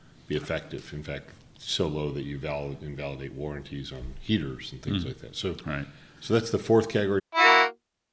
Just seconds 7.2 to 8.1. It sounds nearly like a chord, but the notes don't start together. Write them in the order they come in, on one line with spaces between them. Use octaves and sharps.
E4 F#4 A#3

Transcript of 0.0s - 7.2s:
be effective. In fact, so low that you valid, invalidate warranties on heaters and things mm. like that. So, right. So that's the fourth category.